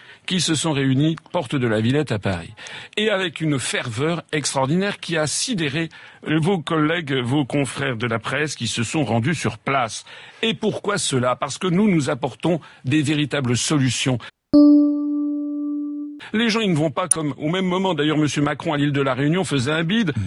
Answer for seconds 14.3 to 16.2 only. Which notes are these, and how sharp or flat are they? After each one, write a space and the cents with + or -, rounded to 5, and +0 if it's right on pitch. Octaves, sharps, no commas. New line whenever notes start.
D4 -5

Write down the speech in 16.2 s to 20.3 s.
Les gens, ils ne vont pas comme, au même moment, d'ailleurs, Monsieur Macron à l'île de la Réunion faisait un bide.